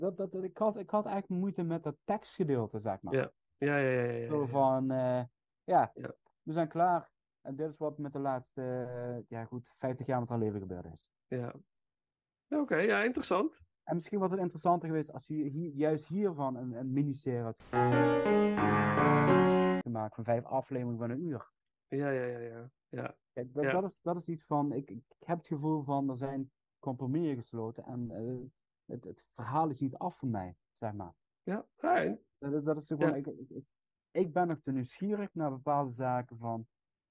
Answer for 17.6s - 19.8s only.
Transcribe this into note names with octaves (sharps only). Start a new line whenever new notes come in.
B2 G#5
C#4 D4 A#4 C#5
G#3
D2 G#2
A#1 D3 C#6
F#3 C#4 C6 G6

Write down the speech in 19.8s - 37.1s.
gemaakt van vijf afleveringen van een uur. Ja, ja, ja, ja. ja. Kijk, dat, Ja. dat, is, dat is iets van, ik, ik heb het gevoel van, er zijn compromissen gesloten en eh, het, het verhaal is niet af voor mij, zeg maar. Ja, en- Dat, dat is gewoon, Ja. ik, ik, ik ben nog te nieuwsgierig naar bepaalde zaken van,